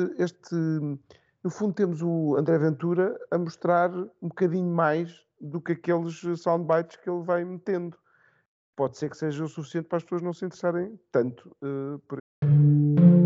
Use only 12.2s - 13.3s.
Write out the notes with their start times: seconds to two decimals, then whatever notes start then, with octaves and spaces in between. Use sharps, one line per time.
12.42 D3
12.97 F3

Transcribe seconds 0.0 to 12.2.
este. No fundo, temos o André Ventura a mostrar um bocadinho mais do que aqueles soundbites que ele vai metendo. Pode ser que seja o suficiente para as pessoas não se interessarem tanto uh, por